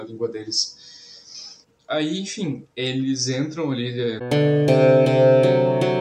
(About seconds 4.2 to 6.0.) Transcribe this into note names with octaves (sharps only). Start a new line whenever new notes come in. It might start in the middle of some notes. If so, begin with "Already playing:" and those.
Already playing: B2 F#4
D3
C3
C3
F#3
F#3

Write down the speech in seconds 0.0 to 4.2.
língua deles. Aí, enfim, eles entram ali é,